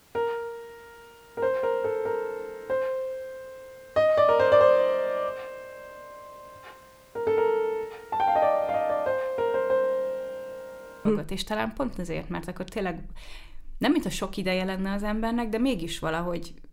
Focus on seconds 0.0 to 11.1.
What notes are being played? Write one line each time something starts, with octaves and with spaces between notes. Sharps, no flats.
A#4
A#4
C5
A#4
A4
A#4
C5
D#5
D5
A#4
C5
D5
C5
A#4
A4
A#4
A5
G5
F5
D#5
D5
F5
D#5
D5
C5
A#4
C5
C5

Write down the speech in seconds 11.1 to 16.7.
dolgot, és talán pont azért, mert akkor tényleg nem mint a sok ideje lenne az embernek, de mégis valahogy